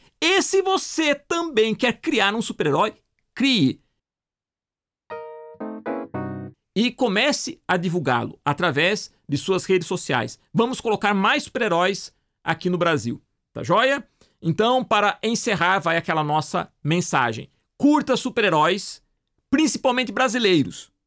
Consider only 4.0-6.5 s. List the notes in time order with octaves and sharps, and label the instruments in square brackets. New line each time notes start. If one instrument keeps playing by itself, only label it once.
[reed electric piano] A#4 D#5 A#5
A3 C4 D#4
A#3 C4 C#4 E4 G#4 B4
G2 C3 D#4 F#4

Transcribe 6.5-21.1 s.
e comece a divulgá-lo através de suas redes sociais. Vamos colocar mais super-heróis aqui no Brasil, tá joia? Então, para encerrar, vai aquela nossa mensagem. Curta super-heróis, principalmente brasileiros,